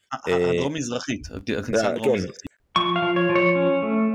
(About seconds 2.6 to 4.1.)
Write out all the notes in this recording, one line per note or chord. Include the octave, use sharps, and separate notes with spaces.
F3 C#6
F5
F3
C#5
F3
C#5
C#4
A3